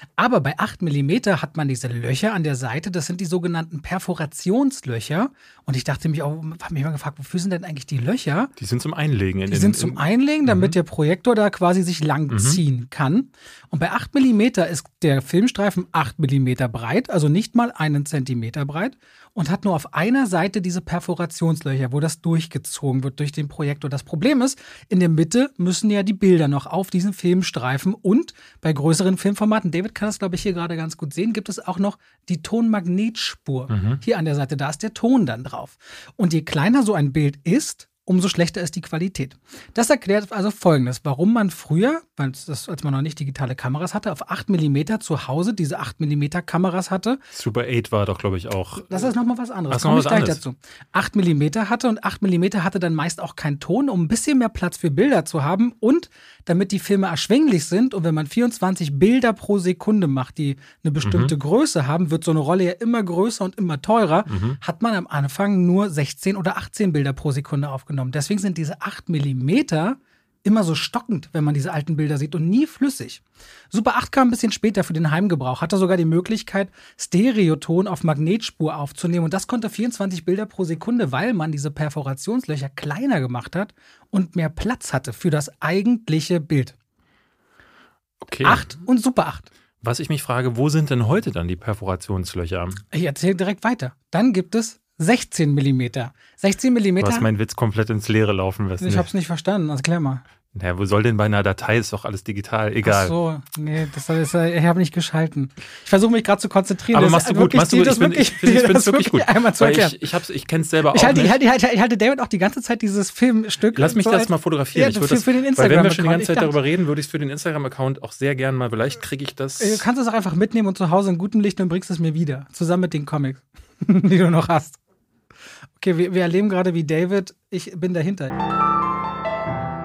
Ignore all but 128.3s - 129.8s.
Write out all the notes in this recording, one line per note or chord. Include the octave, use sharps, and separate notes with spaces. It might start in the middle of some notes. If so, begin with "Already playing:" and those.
Already playing: C2 C3 E3
A5
E6
D6
C6
A5
E5
E2 C3 E3